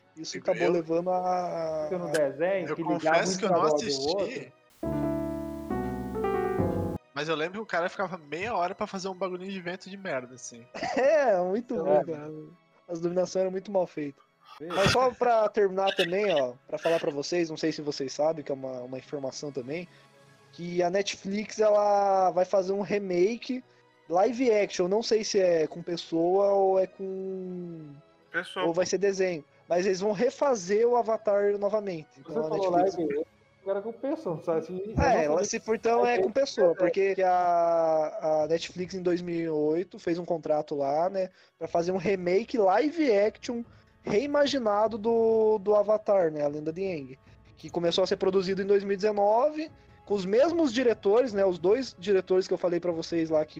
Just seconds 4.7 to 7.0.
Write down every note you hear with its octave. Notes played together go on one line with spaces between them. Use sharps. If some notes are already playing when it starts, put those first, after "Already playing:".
D2 D3 E4
D4
E4
C2 B2 F#4
A4
G4
F#4
G4
G1 F#2 E3 C5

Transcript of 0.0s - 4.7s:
isso Eu- acabou levando a. no desenho, Eu confesso que eu não assisti,